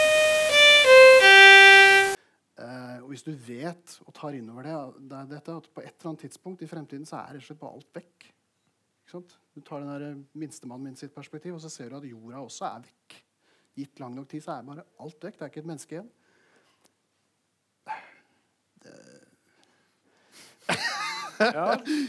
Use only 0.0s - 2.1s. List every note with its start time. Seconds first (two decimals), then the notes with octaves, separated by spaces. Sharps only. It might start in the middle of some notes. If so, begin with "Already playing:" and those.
Already playing: D#5
0.51 D5
0.86 C5
1.21 G4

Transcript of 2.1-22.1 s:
Eh, og hvis du vet og tar inn over det, det dette, at på et eller annet tidspunkt i fremtiden så er rett og slett bare alt vekk. Du tar den der minstemannen min sitt perspektiv, og så ser du at jorda også er vekk. Gitt lang nok tid så er bare alt vekk. Det er ikke et menneske igjen. Det... ja,